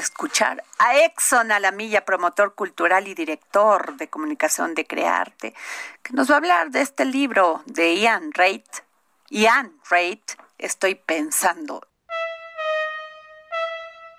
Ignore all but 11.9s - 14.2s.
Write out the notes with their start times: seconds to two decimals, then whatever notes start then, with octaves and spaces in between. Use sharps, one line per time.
12.10 E5
12.57 D#5
13.52 E5